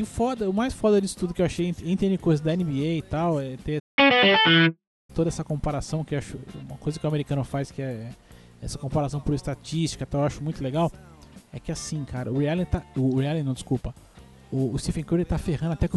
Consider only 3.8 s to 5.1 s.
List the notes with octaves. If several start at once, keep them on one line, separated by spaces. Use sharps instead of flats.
C#4
B3
G3
A4
E3